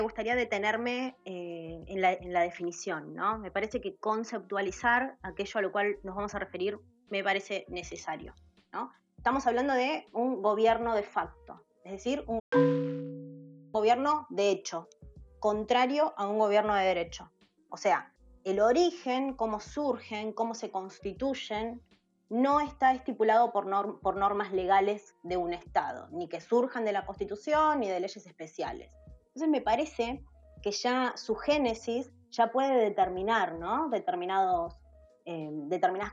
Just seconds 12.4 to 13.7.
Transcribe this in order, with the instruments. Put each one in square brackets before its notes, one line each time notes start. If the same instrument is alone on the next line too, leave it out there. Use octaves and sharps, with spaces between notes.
[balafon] D#3 C#4 B4